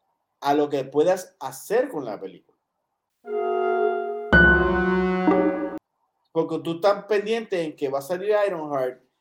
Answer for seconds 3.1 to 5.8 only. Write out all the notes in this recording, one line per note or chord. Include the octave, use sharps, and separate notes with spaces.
A#3 F#4 G#4 F5
C2 F3 F#3 F4 F#6
D#4 G4 C#5